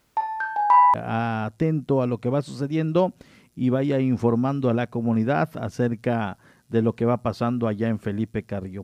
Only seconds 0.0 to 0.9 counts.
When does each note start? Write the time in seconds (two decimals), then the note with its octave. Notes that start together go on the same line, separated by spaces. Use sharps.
0.17 A5
0.40 G6
0.56 G#5
0.70 B5